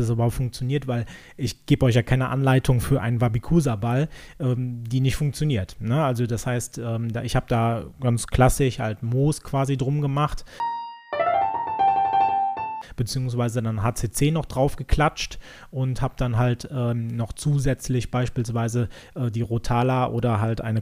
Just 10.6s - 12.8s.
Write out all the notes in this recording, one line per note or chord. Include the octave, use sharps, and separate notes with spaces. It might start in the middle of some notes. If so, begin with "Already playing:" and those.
Already playing: A#5
D5
E5
F5
G5
A5
A#5
A5
G5
A5
G5
A5
G5
A5
G5
A5